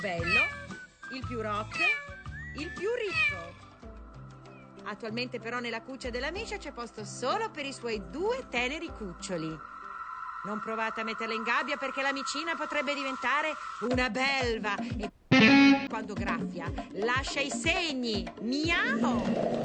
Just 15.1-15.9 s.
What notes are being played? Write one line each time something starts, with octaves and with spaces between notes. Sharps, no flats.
C4
A3
C#4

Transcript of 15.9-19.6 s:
quando graffia lascia i segni. Miau!